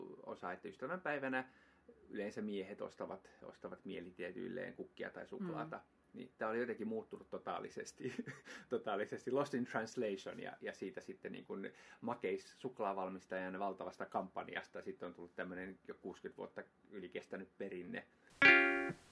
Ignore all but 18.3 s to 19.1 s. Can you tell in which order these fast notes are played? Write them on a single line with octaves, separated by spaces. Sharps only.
C#4 G4 F4